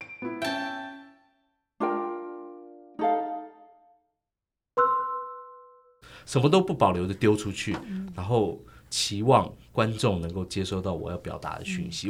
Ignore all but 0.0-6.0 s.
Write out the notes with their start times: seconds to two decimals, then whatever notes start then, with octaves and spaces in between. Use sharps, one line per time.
0.01 D7
0.22 B3 E4
0.42 C#4 E5 G5 A5
1.80 D4 F4 A#4 G5
2.99 D#4 A4 F5
4.77 B4 C6 E6 F#6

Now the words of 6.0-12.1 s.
什么都不保留的丢出去，然后期望观众能够接收到我要表达的讯息。